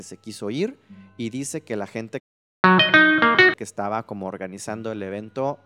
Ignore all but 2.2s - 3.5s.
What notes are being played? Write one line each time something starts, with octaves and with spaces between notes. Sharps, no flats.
F#3
D#5
D#4
A#3
F#4